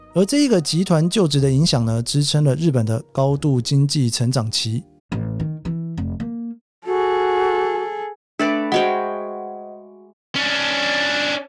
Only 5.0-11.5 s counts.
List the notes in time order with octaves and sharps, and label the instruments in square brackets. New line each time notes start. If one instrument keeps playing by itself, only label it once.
[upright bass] A1
D#3
E3
F1
A#3
[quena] F#4 [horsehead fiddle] G#4 A4
[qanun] A3 B4 D5 [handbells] D4 A6
[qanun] G#3 F#4 G5 [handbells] C5 D#5 F#5
[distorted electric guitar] C#4 D4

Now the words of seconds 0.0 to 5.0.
而这一个集团就职的影响呢，支撑了日本的高度经济成长期，